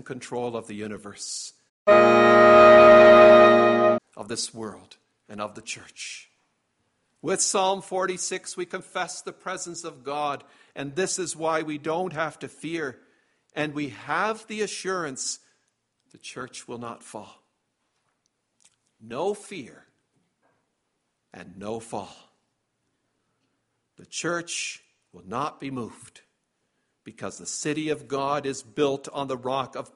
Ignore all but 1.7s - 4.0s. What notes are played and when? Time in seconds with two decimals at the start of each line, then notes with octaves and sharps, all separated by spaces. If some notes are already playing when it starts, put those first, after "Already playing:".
1.89 A#2 G#3 D#5